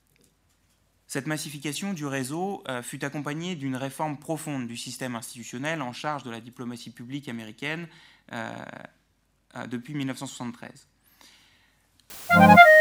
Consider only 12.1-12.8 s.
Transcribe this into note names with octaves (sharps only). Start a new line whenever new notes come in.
G2 F3 G#3 F5
G5
G#5
F5
D#5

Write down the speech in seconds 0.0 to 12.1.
Cette massification du réseau euh, fut accompagnée d'une réforme profonde du système institutionnel en charge de la diplomatie publique américaine euh, depuis 1973.